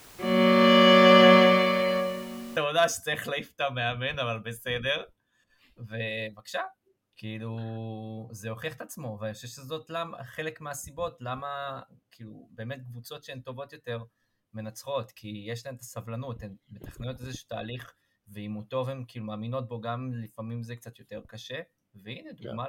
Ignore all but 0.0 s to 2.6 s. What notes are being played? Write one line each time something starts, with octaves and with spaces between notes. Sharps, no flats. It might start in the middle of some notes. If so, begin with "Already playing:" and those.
F#3 A#3 D5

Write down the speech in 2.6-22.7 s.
העונה שצריך להעיף את המאמן, אבל בסדר. ובבקשה, כאילו, זה הוכיח את עצמו, ואני חושב שזאת למה, חלק מהסיבות למה, כאילו, באמת קבוצות שהן טובות יותר מנצחות, כי יש להן את הסבלנות, הן מתכננות איזשהו תהליך, ואם הוא טוב הן כאילו מאמינות בו, גם לפעמים זה קצת יותר קשה, והנה, דוגמה yeah.